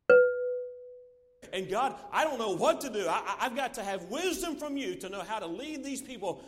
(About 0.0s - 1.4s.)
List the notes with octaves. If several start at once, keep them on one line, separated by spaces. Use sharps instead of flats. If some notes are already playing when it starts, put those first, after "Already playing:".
B4